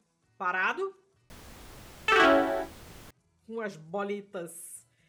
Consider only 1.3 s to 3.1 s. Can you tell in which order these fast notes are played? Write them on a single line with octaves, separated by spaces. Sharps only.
A4 G4 F#4 E4 C#4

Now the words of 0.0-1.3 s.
parado,